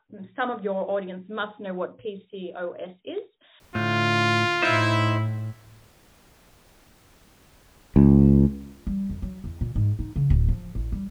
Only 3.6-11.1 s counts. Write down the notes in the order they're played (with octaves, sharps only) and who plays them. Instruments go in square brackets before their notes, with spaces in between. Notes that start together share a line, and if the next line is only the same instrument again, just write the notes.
[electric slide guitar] A2 [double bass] D3 [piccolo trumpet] F4
[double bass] A2 [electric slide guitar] D#4 C5 [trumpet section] E4
[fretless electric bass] C#2
[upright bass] G3
F2
F#3
E2
A#2
G#2
D#4
C#3
D1
F3
A1
G3